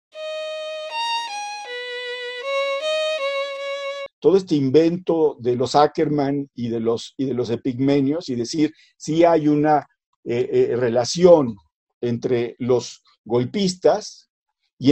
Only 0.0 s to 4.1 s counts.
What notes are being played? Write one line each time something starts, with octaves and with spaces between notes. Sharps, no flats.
D#5
A#5
G#5
B4
C#5
D#5
C#5
C#5